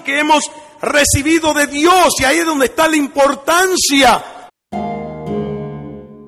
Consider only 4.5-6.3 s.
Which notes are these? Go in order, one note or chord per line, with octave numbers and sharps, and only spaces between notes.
D#2 D#3 G#3 F5
D2 D3 G#3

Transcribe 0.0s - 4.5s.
que hemos recibido de Dios y ahí es donde está la importancia